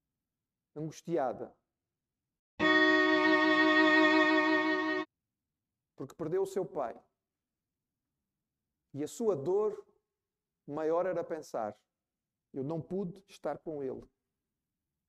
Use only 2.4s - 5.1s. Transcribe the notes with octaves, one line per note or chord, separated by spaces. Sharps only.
D#4 F#4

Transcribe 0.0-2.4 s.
angustiada